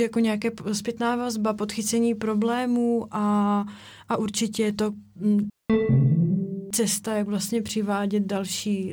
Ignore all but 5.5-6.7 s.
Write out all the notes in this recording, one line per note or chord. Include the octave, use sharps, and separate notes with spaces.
A3
C3
D3
E3
F3
G3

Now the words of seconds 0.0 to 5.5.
jako nějaké zpětná vazba, podchycení problémů a, a určitě je to mm,